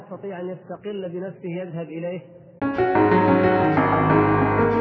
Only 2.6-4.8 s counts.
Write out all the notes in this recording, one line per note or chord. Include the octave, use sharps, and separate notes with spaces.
C#4
F#4
G#2
F#3
C#4
F#4
D#3
G#1
G#1
G#2
D#3
G#1
A#3